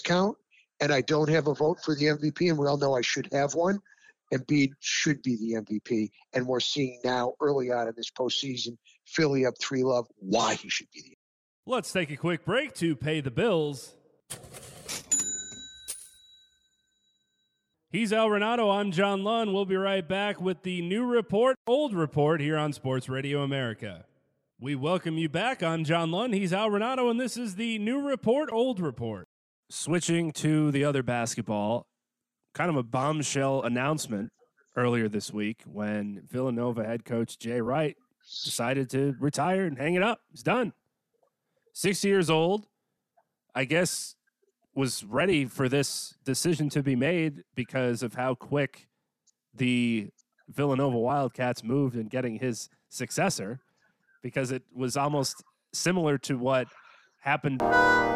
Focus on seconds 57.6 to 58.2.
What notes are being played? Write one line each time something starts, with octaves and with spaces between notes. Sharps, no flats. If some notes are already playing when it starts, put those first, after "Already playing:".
Already playing: A#2 G3 A#3 D#4
B4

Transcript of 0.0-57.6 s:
count, and I don't have a vote for the MVP, and we all know I should have one. Embiid should be the MVP, and we're seeing now early on in this postseason, Philly up three love, why he should be the. Let's take a quick break to pay the bills. He's Al Renauto. I'm John Lund. We'll be right back with the new report, old report here on Sports Radio America. We welcome you back. I'm John Lund. He's Al Renauto, and this is the new report, old report. Switching to the other basketball, kind of a bombshell announcement earlier this week when Villanova head coach Jay Wright decided to retire and hang it up. He's done. 60 years old. I guess was ready for this decision to be made because of how quick the Villanova Wildcats moved in getting his successor, because it was almost similar to what happened